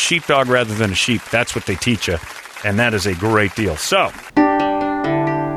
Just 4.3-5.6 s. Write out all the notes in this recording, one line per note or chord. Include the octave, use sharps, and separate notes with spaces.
D4 G4
G3
D4
D3 E4
G4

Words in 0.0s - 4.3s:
sheepdog rather than a sheep. That's what they teach you, and that is a great deal. So